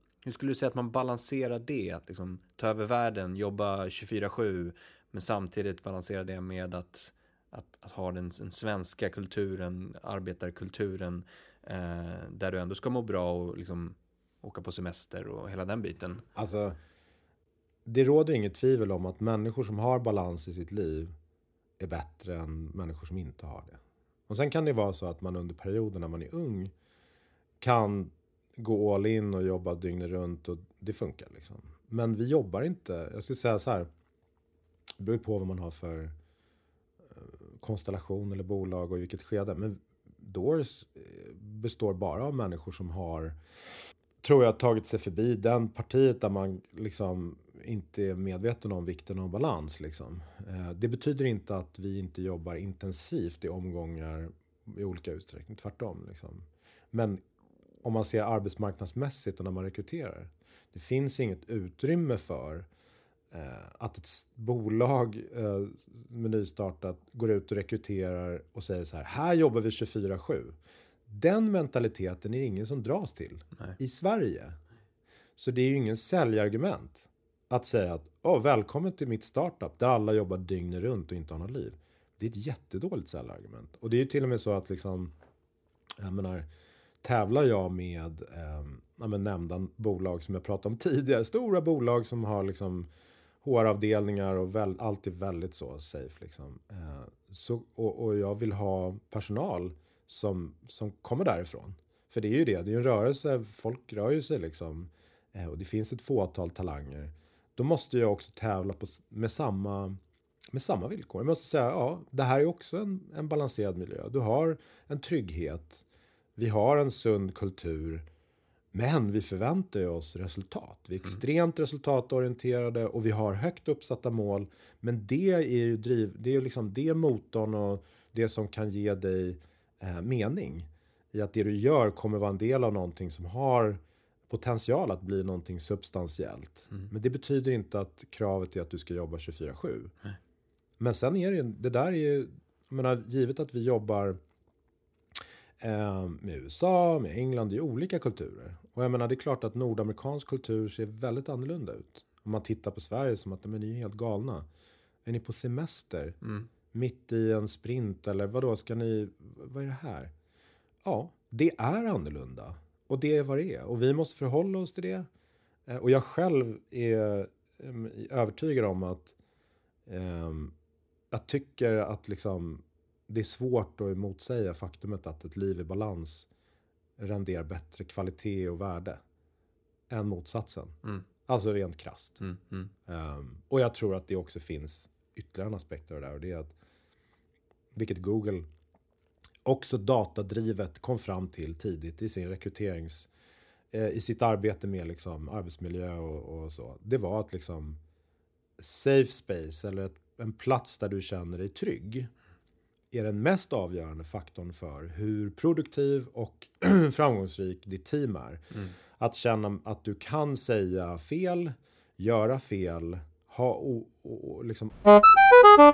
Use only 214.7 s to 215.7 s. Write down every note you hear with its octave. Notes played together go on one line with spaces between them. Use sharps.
G#3
E6
G5
B4
G#4
D4